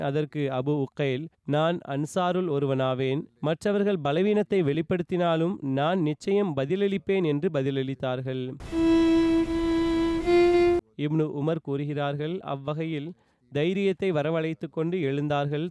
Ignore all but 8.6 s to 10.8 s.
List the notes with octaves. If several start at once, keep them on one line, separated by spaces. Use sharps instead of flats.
E4
E4
F4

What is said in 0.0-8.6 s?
அதற்கு அபு உக்கைல் நான் அன்சாருல் ஒருவனாவேன். மற்றவர்கள் பலவீனத்தை வெளிப்படுத்தினாலும் நான் நிச்சயம் பதிலளிப்பேன் என்று பதிலளித்தார்கள்.